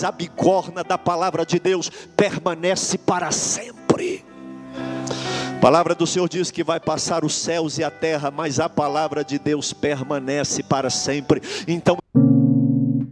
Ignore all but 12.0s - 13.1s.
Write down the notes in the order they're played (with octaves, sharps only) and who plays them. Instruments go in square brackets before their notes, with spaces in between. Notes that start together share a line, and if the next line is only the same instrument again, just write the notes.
[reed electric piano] B2 D3 A#3 C4 C#4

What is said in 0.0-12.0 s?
a bigorna da palavra de Deus permanece para sempre. A palavra do Senhor diz que vai passar os céus e a terra, mas a palavra de Deus permanece para sempre. Então,